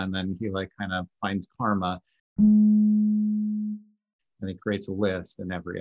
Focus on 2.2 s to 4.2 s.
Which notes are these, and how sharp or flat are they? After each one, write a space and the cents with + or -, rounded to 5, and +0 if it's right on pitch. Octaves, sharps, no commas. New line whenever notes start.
G#3 +35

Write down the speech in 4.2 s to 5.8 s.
and he creates a list and every